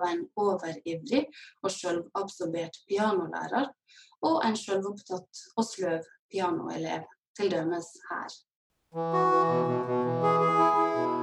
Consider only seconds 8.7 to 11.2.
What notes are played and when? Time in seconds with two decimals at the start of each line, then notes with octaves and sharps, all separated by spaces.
8.94 E3
9.13 F#4
9.31 E3
9.49 B2
9.67 B2
9.86 B2
10.04 E3
10.23 G#4
10.40 G#4
10.58 E4
10.77 E4
10.95 B2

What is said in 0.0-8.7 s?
en overivrig og sjølvabsorbert pianolærer og en sjølvopptatt og sløv pianoelev, til dømes her.